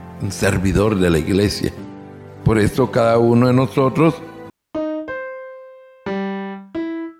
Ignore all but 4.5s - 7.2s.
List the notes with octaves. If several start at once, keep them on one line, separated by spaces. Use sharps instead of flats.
D#4
C5
G3
E4